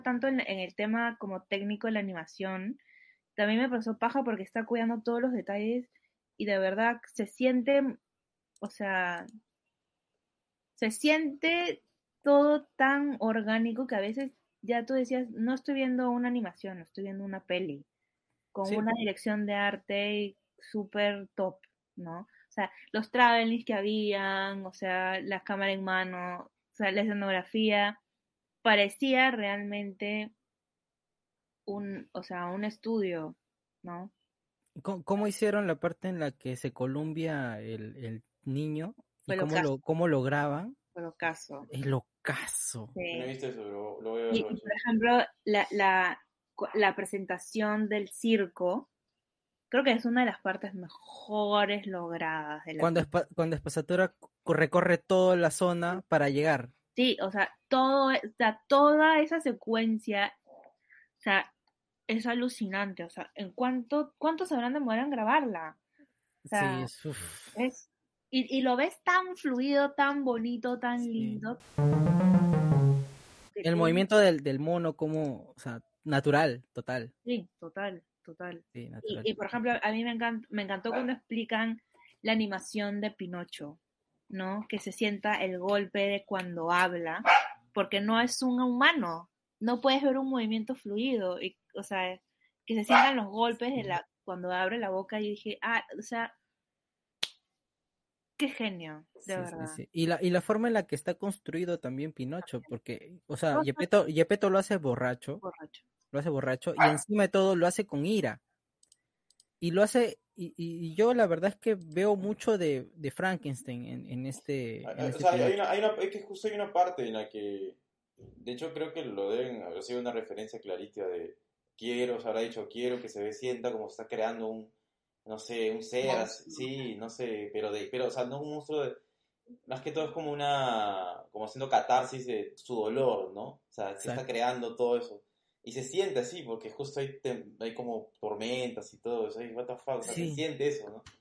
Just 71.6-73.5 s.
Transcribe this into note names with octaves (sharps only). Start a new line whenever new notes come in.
D3
D#3
F3
F#3
F3
D#3
C#3